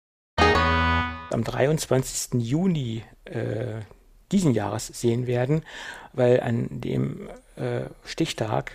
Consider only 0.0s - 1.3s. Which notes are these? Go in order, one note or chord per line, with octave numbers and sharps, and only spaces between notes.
E2 A#3 D#4 G#4
E2 B3 C#5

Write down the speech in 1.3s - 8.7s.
am 23. Juni äh, diesen Jahres sehen werden, weil an dem äh, Stichtag